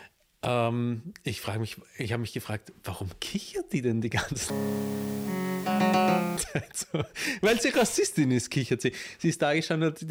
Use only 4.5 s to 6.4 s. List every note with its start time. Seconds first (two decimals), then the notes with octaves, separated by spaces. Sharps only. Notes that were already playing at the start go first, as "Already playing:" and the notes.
Already playing: G#2 C#3
5.24 F#3
5.66 F#3 G#3
5.80 F#3
5.93 F#3
6.08 F3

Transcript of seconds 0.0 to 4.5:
ähm, ich frage mich, ich habe mich gefragt, warum kichert die denn die ganze